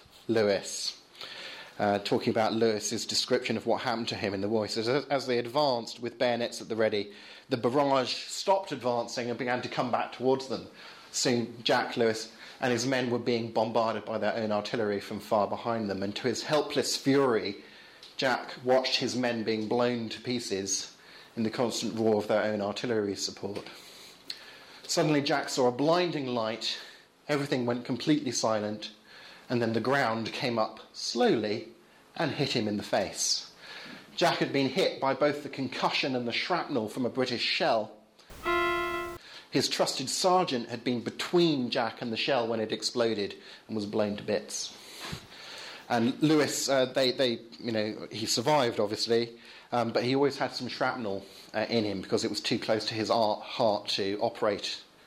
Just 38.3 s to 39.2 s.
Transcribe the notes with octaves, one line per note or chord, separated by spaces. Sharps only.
F4 E5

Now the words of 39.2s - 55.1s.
His trusted sergeant had been between Jack and the shell when it exploded and was blown to bits. And Lewis, uh, they, they, you know, he survived obviously, um, but he always had some shrapnel uh, in him because it was too close to his heart to operate